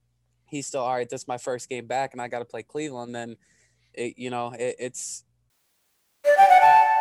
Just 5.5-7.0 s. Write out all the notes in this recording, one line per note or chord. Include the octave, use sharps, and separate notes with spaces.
D5
G5
F#5
A5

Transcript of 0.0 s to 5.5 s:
he's still all right. This is my first game back and I got to play Cleveland. Then, it, you know, it, it's